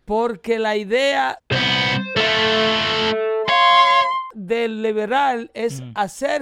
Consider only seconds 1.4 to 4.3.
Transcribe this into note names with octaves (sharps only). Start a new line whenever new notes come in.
C2 B3 C5
A3 F4 A4 E5
C#5 F5 C6